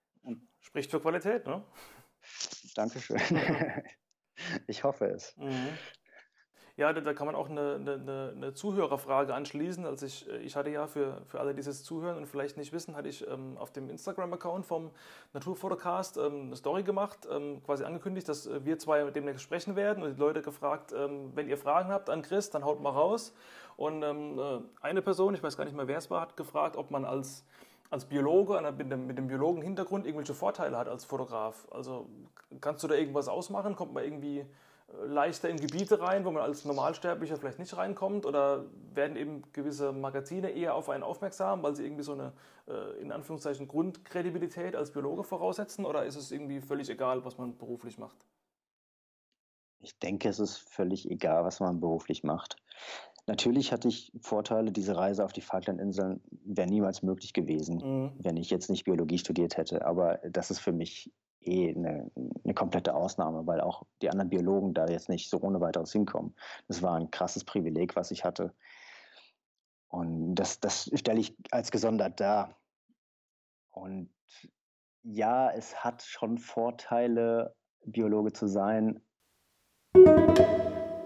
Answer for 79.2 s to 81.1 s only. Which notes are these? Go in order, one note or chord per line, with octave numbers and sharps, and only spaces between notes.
F#4
D#4
E4
E4
E5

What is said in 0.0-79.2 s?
Und spricht für Qualität, ne? Dankeschön. ich hoffe es. Mhm. Ja, da, da, kann man auch eine, eine, eine, Zuhörerfrage anschließen. Also ich, ich hatte ja für, für alle, die es zuhören und vielleicht nicht wissen, hatte ich ähm, auf dem Instagram-Account vom Naturfotocast ähm, eine Story gemacht, ähm, quasi angekündigt, dass wir zwei demnächst sprechen werden und die Leute gefragt, ähm, wenn ihr Fragen habt an Chris, dann haut mal raus. Und ähm, äh, eine Person, ich weiß gar nicht mehr, wer es war, hat gefragt, ob man als als Biologe mit dem, mit Biologen-Hintergrund irgendwelche Vorteile hat als Fotograf. Also kannst du da irgendwas ausmachen? Kommt man irgendwie äh, leichter in Gebiete rein, wo man als Normalsterblicher vielleicht nicht reinkommt? Oder werden eben gewisse Magazine eher auf einen aufmerksam, weil sie irgendwie so eine, äh, in Anführungszeichen, Grundkredibilität als Biologe voraussetzen? Oder ist es irgendwie völlig egal, was man beruflich macht? Ich denke, es ist völlig egal, was man beruflich macht. Natürlich hatte ich Vorteile, diese Reise auf die Falklandinseln wäre niemals möglich gewesen, mhm. wenn ich jetzt nicht Biologie studiert hätte. Aber das ist für mich eh eine, eine, komplette Ausnahme, weil auch die anderen Biologen da jetzt nicht so ohne weiteres hinkommen. Das war ein krasses Privileg, was ich hatte. Und das, das stelle ich als gesondert dar. Und ja, es hat schon Vorteile, Biologe zu sein,